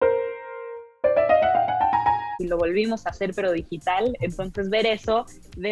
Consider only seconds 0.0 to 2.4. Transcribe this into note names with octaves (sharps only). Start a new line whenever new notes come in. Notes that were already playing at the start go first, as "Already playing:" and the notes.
A#4 C5
C5 D5
D5 E5
D#5 F5
E5 F#5
F5 G5
F#5 G#5
G5 A5
G#5 A#5
G#5 A#5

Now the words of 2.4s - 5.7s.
y lo volvimos a hacer pero digital. Entonces ver eso de